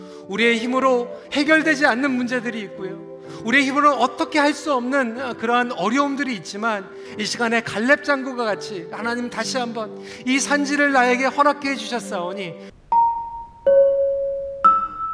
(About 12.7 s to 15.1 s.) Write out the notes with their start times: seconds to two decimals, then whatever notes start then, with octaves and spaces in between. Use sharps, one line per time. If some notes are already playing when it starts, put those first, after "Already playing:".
12.92 A#5
13.67 C#5
14.64 E6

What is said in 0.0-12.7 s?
우리의 힘으로 해결되지 않는 문제들이 있고요. 우리의 힘으로 어떻게 할 수 없는 그러한 어려움들이 있지만 이 시간에 갈렙 장구가 같이 하나님 다시 한번 이 산지를 나에게 허락해 주셨사오니